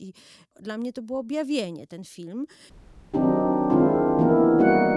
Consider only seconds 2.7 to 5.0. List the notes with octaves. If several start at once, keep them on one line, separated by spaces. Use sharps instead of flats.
D#3 F#3 C4 D4 D#4 G4
D#3 G#3 C4 D4 E4 F4
E3 A#3 B3 E4 A#4
G3 A3 A#3 D#4 F#4 F#5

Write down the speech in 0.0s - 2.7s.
I dla mnie to było objawienie, ten film.